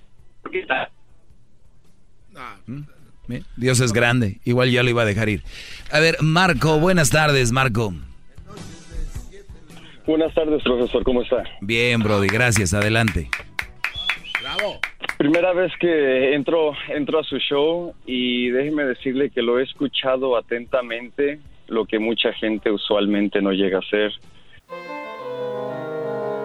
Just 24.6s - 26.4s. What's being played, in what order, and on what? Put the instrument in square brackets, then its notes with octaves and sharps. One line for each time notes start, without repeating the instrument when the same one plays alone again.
[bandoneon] F3 [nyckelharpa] C5
[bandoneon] D4
A3
[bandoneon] C3 [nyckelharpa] B4
[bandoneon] G#3
C3
[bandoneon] D#3 [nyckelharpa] A#4
[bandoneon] C3
G#3
C#3